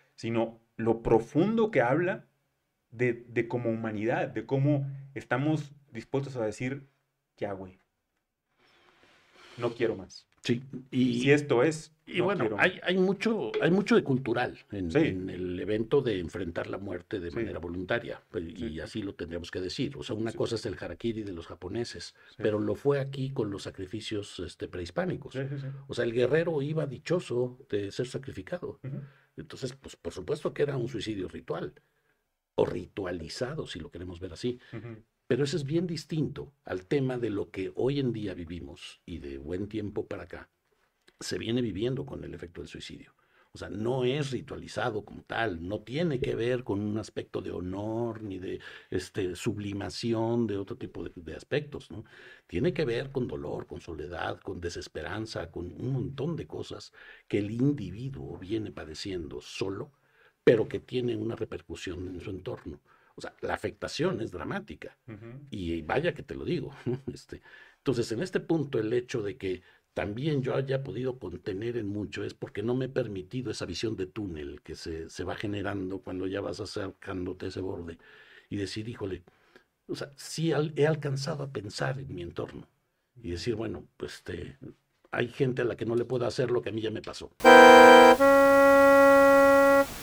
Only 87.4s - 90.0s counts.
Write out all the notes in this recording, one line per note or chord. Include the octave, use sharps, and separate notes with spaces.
B3 E4 A#4 C5 G5 G6
C#4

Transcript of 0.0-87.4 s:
sino lo profundo que habla de, de como humanidad, de cómo estamos dispuestos a decir, ya, güey, no quiero más. Sí, y si esto es. Y bueno, hay, hay, mucho, hay mucho de cultural en, el evento de enfrentar la muerte de manera voluntaria, pues, y así lo tendríamos que decir. O sea, una cosa es el harakiri de los japoneses, pero lo fue aquí con los sacrificios este, prehispánicos. O sea, el guerrero iba dichoso de ser sacrificado. Entonces, pues por supuesto que era un suicidio ritual, o ritualizado, si lo queremos ver así. Pero eso es bien distinto al tema de lo que hoy en día vivimos y de buen tiempo para acá se viene viviendo con el efecto del suicidio. O sea, no es ritualizado como tal, no tiene que ver con un aspecto de honor ni de este, sublimación de otro tipo de, aspectos. Tiene que ver con dolor, con soledad, con desesperanza, con un montón de cosas que el individuo viene padeciendo solo, pero que tiene una repercusión en su entorno. O sea, la afectación es dramática. Y vaya que te lo digo. Este, entonces, en este punto, el hecho de que también yo haya podido contener en mucho es porque no me he permitido esa visión de túnel que se, se va generando cuando ya vas acercándote a ese borde y decir, híjole, o sea, sí he alcanzado a pensar en mi entorno y decir, bueno, pues este, hay gente a la que no le puedo hacer lo que a mí ya me pasó.